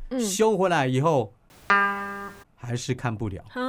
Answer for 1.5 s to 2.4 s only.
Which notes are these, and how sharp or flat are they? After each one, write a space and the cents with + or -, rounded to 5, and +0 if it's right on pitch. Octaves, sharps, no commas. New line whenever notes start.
G3 +30